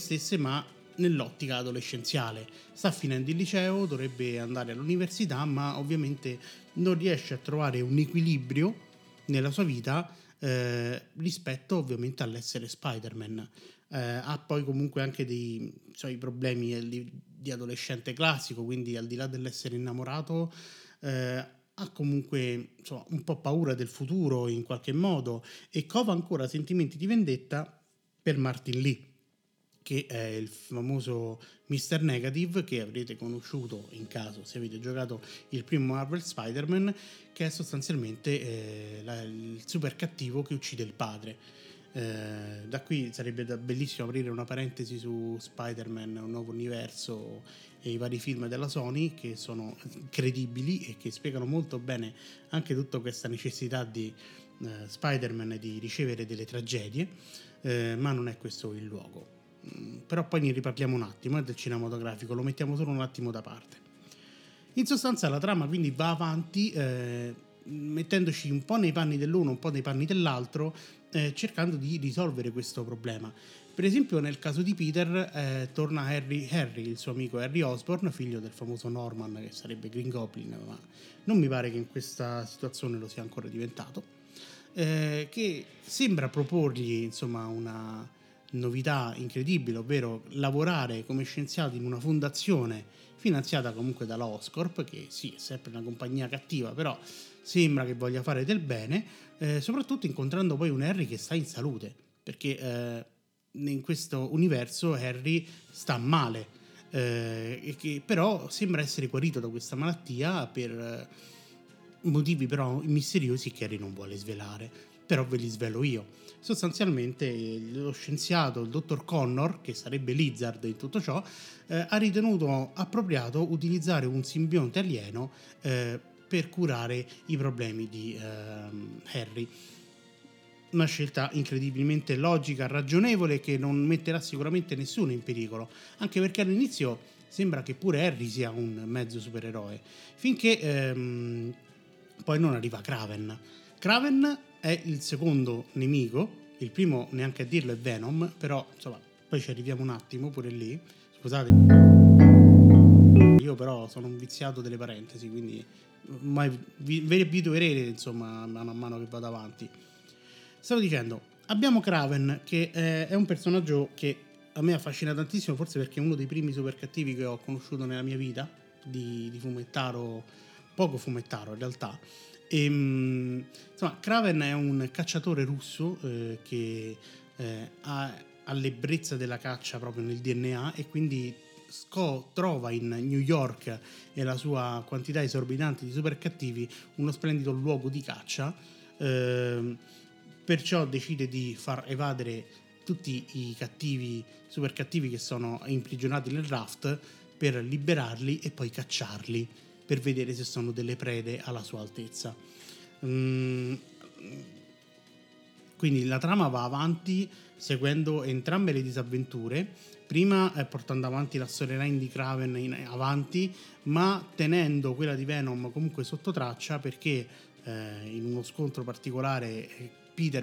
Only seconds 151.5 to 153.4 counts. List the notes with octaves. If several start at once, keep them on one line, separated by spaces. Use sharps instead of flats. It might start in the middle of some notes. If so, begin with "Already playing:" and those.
Already playing: G2 E3 A3 C4
G2 E3 A3 C4
G2 E3 B3 D4
G2 E3
G4
E3 D4 F#4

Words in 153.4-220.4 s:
io però sono un viziato delle parentesi, quindi mai vi, vi abituerete insomma mano a mano che vado avanti. Stavo dicendo, abbiamo Kraven che è, è un personaggio che a me affascina tantissimo, forse perché è uno dei primi super cattivi che ho conosciuto nella mia vita, di, di fumettaro, poco fumettaro in realtà. E, ehm, insomma, Kraven è un cacciatore russo eh, che eh, ha, ha l'ebbrezza della caccia proprio nel DNA e quindi Sco trova in New York e la sua quantità esorbitante di super cattivi uno splendido luogo di caccia, eh, perciò decide di far evadere tutti i cattivi, super cattivi che sono imprigionati nel raft per liberarli e poi cacciarli per vedere se sono delle prede alla sua altezza. Mm, quindi la trama va avanti seguendo entrambe le disavventure, prima eh, portando avanti la storyline di Kraven in, avanti, ma tenendo quella di Venom comunque sotto traccia perché eh, in uno scontro particolare Peter